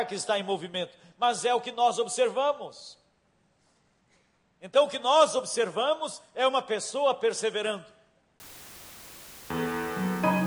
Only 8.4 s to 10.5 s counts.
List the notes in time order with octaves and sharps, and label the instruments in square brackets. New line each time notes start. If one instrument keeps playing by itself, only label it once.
[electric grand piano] E2 [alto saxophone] A4
[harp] F#3 A#3 B3
[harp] C#3 [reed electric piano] C#4 D#4 [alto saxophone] D#5 [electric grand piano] B5 G#6 D#7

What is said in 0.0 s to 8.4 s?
que está em movimento, mas é o que nós observamos. Então, o que nós observamos é uma pessoa perseverando.